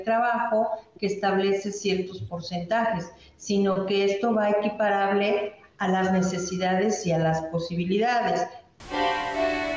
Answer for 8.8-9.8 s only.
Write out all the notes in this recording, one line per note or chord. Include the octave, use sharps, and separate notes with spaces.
D4 F#4 G4 C5 F5 B5
D4 E4 F#4 D5 E5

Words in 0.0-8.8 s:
Trabajo que establece ciertos porcentajes, sino que esto va equiparable a las necesidades y a las posibilidades.